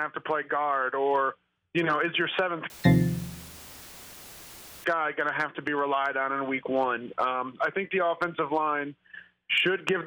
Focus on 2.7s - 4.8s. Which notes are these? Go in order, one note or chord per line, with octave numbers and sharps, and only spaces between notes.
D#2 C3 F3 A6 A#6 C7